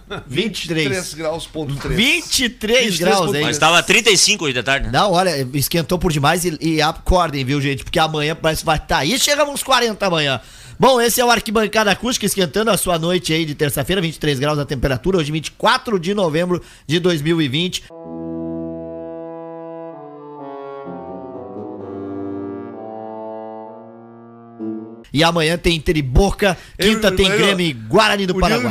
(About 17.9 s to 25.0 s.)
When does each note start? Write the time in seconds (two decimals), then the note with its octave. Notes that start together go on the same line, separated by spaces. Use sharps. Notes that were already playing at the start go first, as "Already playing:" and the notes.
Already playing: E3
18.05 E2
19.92 D3
20.39 C#3
20.85 F2 C3
21.09 F#2
21.33 G2 B2
21.56 G#2
21.79 G2 A#2
22.72 A2
23.66 A#2
24.59 A2